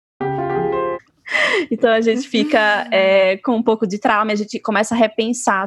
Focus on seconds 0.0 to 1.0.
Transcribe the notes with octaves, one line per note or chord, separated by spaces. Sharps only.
C#3 G4
F4
G4
F3 G#4
C5